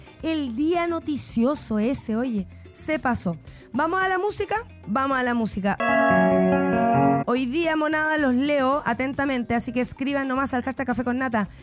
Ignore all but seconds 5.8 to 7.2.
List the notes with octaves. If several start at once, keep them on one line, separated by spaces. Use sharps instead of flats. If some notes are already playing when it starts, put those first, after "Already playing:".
Already playing: A#3 C#5 E5
C#4
F#3
F#3
C#4
A#3
C#3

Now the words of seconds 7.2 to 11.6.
Hoy día, monada, los leo atentamente, así que escriban nomás al hashtag Café con Nata.